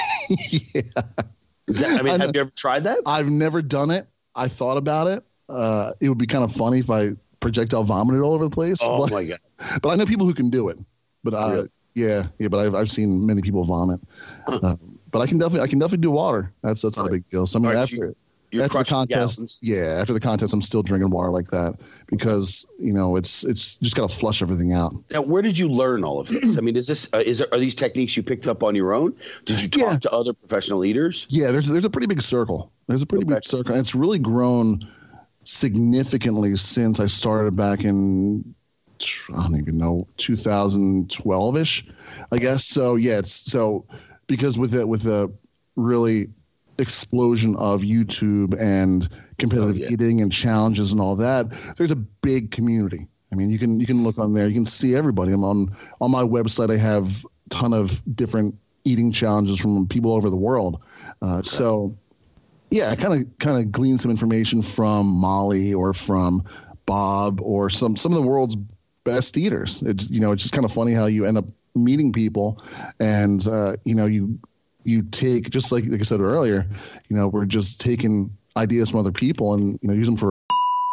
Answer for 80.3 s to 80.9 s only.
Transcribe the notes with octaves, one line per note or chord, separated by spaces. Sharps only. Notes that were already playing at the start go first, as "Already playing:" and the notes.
B5